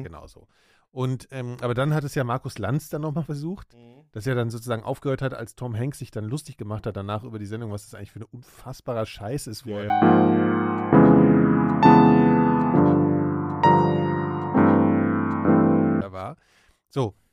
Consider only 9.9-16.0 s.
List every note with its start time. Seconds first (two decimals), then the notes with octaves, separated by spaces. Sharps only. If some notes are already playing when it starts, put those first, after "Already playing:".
Already playing: G#2 F#5 G5
10.02 G#2 F3 A#3
10.92 F2 C#3 E3 G#3 B3
11.83 F2 C#3 E3 G#3 B3 A5
12.74 G2 D3 F3
13.63 G2 D3 F3 A#5
14.54 G2 E3 A3 C4
15.45 G2 E3 A3 C4